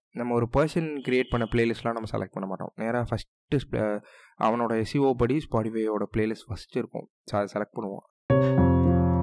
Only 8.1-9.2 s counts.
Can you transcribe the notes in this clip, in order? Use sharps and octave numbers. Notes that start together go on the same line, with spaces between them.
C3 C#5
F2
F3